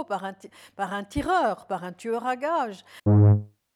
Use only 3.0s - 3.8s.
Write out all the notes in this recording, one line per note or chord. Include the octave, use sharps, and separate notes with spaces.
G#2